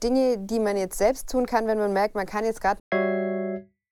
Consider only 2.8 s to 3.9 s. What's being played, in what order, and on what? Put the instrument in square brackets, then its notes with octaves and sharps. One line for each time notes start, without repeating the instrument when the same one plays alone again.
[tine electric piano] G3 F#4 C#5 E5 G#6 C7